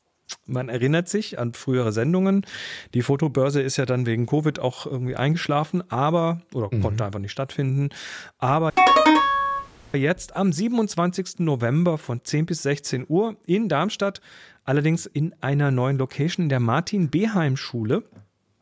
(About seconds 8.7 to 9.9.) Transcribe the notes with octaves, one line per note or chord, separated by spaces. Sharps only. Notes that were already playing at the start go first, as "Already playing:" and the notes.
F#4
C#5
D#5
D#4
C#5